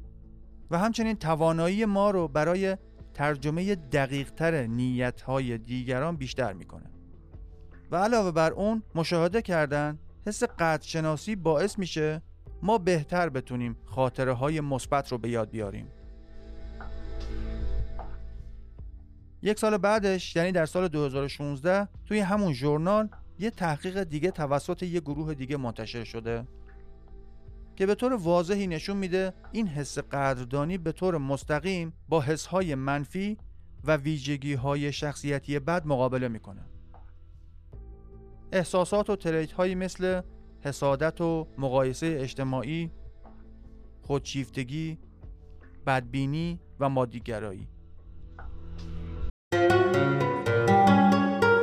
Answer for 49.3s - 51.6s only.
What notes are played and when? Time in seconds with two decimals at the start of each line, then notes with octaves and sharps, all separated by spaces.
49.52 F3
49.70 F#4
49.94 C#3
50.20 B3
50.46 A#2
50.68 G3
50.87 C#4
51.12 C#5
51.42 A#4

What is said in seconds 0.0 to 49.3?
و همچنین توانایی ما رو برای ترجمه دقیقتر نیتهای دیگران بیشتر می‌کنه. و علاوه بر اون مشاهده کردن حس قدرشناسی باعث میشه ما بهتر بتونیم خاطره های مثبت رو به یاد بیاریم. یک سال بعدش یعنی در سال 2016 توی همون ژورنال یه تحقیق دیگه توسط یه گروه دیگه منتشر شده که به طور واضحی نشون میده این حس قدردانی به طور مستقیم با حسهای منفی و ویژگی های شخصیتی بد مقابله می‌کنه. احساسات و تریت هایی مثل حسادت و مقایسه اجتماعی خودشیفتگی بدبینی و مادیگرایی.